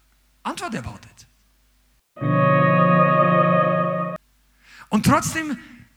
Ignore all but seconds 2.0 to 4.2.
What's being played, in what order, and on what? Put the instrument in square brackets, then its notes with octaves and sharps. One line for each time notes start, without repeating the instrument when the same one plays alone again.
[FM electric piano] B2 D3 B3 [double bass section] F3 [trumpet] C#5 [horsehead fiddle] D#5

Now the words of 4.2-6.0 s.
Und trotzdem